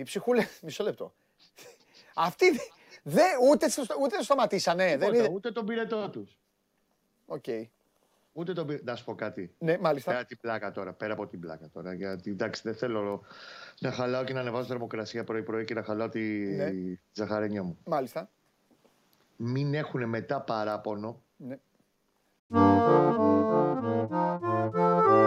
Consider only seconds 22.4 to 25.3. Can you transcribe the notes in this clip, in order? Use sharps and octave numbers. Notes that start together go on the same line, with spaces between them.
G2 A#3
D3 F3
A#3
G2 A3
D3 F3
C4
A2 A#3
F3 D#4
A2 F4
F3 A4
A4
A2 G4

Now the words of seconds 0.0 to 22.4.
Η ψυχούλα. Μισό λεπτό. Αυτοί δεν ούτε, στο, ούτε το σταματήσανε. Δεν Τίποτα, είδε. ούτε τον πυρετό τους. Οκ. Ούτε τον πυρετό. Να σου πω κάτι. Ναι, μάλιστα. Πέρα την πλάκα τώρα, πέρα από την πλάκα τώρα. Γιατί εντάξει, δεν θέλω να χαλάω και να ανεβάζω θερμοκρασία πρωί-πρωί και να χαλάω τη Ναι. ζαχαρένια μου. Μάλιστα. Μην έχουν μετά παράπονο Ναι.